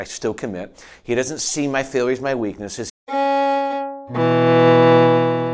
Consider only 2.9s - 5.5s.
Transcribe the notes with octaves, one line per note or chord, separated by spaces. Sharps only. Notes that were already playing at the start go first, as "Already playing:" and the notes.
C#4
B2 E3